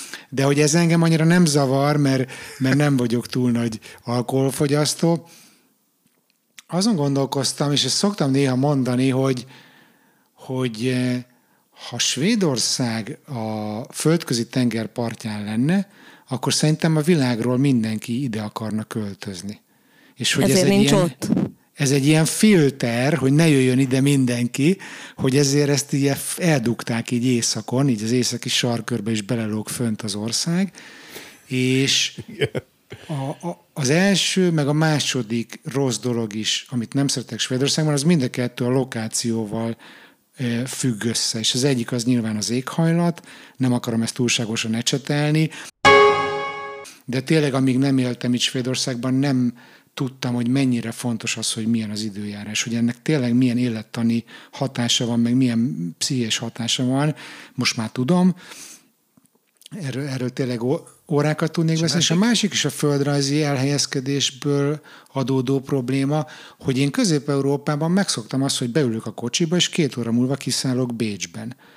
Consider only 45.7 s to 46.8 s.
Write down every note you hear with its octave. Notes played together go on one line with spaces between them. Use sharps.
G#4 C#5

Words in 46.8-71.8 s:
de tényleg amíg nem éltem itt Svédországban, nem tudtam, hogy mennyire fontos az, hogy milyen az időjárás, hogy ennek tényleg milyen élettani hatása van, meg milyen pszichés hatása van. Most már tudom, erről, erről tényleg órákat tudnék beszélni. És a másik is a földrajzi elhelyezkedésből adódó probléma, hogy én Közép-Európában megszoktam azt, hogy beülök a kocsiba, és két óra múlva kiszállok Bécsben